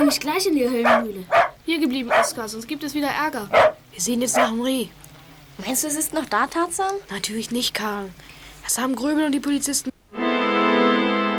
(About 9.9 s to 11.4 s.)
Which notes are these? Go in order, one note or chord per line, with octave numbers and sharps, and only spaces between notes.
G#3 B3 C4 E4 A4 C6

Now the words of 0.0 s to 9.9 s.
nicht gleich in die Höllenmühle? Hier geblieben, Oskar, sonst gibt es wieder Ärger. Wir sehen jetzt nach dem Reh. Meinst du, es ist noch da, Tarzan? Natürlich nicht, Karl. Das haben Gröbel und die Polizisten